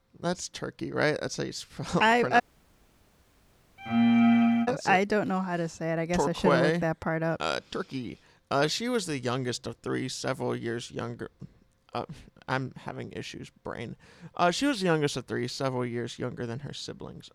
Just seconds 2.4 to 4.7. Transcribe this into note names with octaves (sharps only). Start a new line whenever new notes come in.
A#2 G5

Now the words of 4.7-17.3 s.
I. I don't know how to say it. I guess I should have looked that part up. uh, Turkey. Uh, she was the youngest of three, several years younger. Uh, I'm having issues, brain. Uh, she was the youngest of three, several years younger than her siblings.